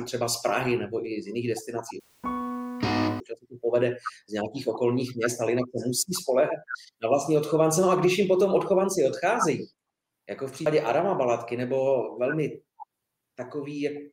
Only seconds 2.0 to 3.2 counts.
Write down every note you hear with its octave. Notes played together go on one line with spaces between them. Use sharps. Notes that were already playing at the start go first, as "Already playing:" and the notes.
B3 C#6
G#2 B3 D#4 F#4